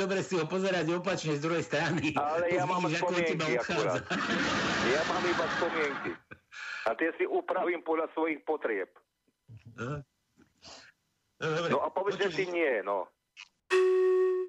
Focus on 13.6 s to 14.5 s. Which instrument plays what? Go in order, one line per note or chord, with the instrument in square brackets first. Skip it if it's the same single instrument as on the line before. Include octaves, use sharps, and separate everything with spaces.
[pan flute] F#4